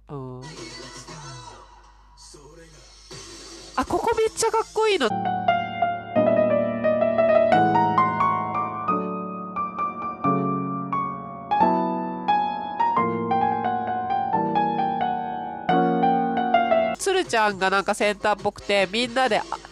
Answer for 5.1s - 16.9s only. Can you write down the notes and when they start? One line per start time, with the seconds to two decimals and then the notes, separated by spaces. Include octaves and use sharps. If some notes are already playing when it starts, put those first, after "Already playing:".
Already playing: A2 F#3 A3 F#5 G5
5.25 F#5
5.48 F5
5.82 F5
6.16 A#2 G3 B3 D4 D#5
6.26 E5
6.37 D#5
6.50 D5
6.84 D#5
7.01 E5
7.18 E5
7.29 D#5
7.35 E5
7.52 A2 E3 G#3 F#5
7.75 A#5
7.98 C6
8.20 C#6
8.55 D6
8.88 F#3 A3 D4 D#6
9.56 D6
9.79 D6
10.02 D6
10.24 C#3 F#3 A3 D6
10.92 C#6
11.51 G#5
11.60 F#3 B3 E4 A5
12.28 G#5
12.80 A#5
12.97 A2 F3 A#3 C6
13.31 G5
13.41 G#5
13.52 G5
13.64 F#5
13.87 F#5
14.10 G5
14.33 E3 G3 A#3 A5
14.55 G#5
14.78 G5
15.01 F#5
15.69 F3 A#3 C#4 F#5
16.03 G5
16.37 F#5
16.54 F5
16.71 E5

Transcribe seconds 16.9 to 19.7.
つるちゃんがなんかセンターっぽくて、みんなで、